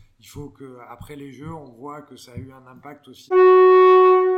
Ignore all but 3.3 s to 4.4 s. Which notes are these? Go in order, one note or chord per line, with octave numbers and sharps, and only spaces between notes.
F#4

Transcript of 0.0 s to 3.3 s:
Il faut que après les jeux, on voit que ça a eu un impact aussi